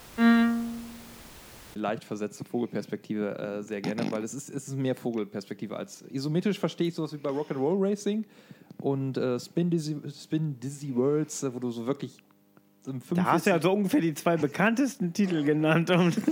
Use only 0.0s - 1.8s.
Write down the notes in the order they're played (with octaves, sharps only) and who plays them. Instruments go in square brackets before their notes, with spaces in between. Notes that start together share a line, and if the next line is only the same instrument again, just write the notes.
[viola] A#3